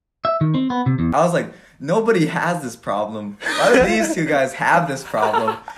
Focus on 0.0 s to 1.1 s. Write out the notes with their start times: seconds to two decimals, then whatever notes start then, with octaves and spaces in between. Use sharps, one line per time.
0.25 E5
0.41 D#3
0.54 C4
0.70 B3
0.86 C3
0.99 E2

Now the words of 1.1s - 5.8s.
I was like, nobody has this problem. Why do these two guys have this problem?